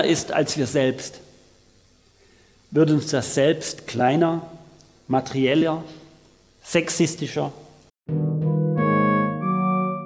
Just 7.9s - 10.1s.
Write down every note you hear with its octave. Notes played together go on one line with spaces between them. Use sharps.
G2 B2 D3 D#3
D#3 G3 F4 B4
G#2 A#3 C#5
F#3 D6